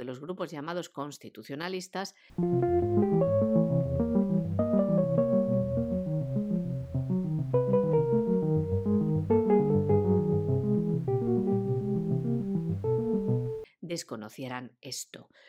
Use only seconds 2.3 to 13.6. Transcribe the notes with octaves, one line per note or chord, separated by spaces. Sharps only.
F3 F4
C3
F2 F4
G#2 F4
G#3
G4
E3
C#5
G#2
A3
E3
C3
E2
A#3
G3
E3
G2
A#3 D#5
G3
D5
E3
C#5
C3
A#3 C#5
G3
B2
E2
A#3
F#3
D#3
C3
G#3
F3
C3
E2
C3
F#3
D#3
C3
C3 B4
G3
B4
D#3
C3 A#4
A3
F#3
D#3
F#2
G2
G#3
D#3
G2
A#3 A4
G3 G#4
D3
G2 A4
G2 G#4
F#3
D#3
G2
C3
G#3
E3
C3
A#2 G4
A#3
F#4
G3
A#2 G4
C3
G#3
E3
C3
A#3
G3
E3
G2
B2 A4
A#3
G3
B2